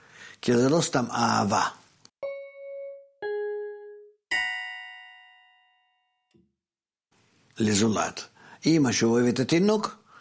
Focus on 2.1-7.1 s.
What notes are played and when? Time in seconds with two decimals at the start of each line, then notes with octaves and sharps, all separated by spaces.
2.23 C#5
3.22 G#4
4.31 F#5 A#5 B5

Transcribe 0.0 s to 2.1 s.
כי זה לא סתם אהבה